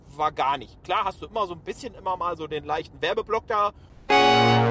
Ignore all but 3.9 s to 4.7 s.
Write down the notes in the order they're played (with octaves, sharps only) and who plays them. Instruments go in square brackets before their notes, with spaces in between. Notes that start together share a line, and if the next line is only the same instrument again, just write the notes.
[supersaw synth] A#2 [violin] C#4 F#5 [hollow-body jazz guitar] G#4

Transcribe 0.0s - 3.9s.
war gar nicht. Klar hast du immer so ein bisschen immer mal so den leichten Werbeblock da